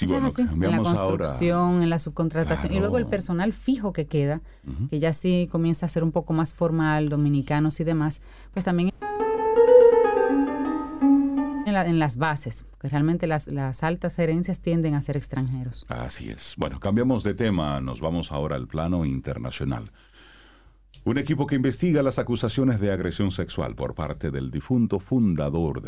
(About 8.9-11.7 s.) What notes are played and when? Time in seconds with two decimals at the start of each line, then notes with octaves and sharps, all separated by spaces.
9.02 G#4
9.20 A4
9.38 A4
9.56 A#4
9.67 B4
9.80 A#4
9.92 A4
10.04 G#4
10.17 G4
10.29 C#4
10.47 D4
10.65 D#4
11.01 C#4
11.37 D4